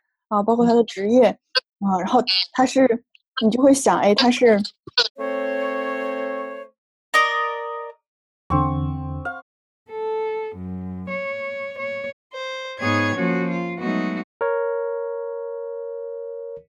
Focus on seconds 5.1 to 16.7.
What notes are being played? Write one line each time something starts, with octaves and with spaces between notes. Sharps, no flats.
A3 C4 C5 C#5
A#4 D5 D#5 A#5
E2 D3 C4 C#6
F5
A4
F#2
C#5
C#5
C5
G#2 B3 D#4 G#4 C#5 G#6
F3 A#3 C#4 F#4
F4
F#3 G#3 A3 B3 D#4 F#4
A#4 C#5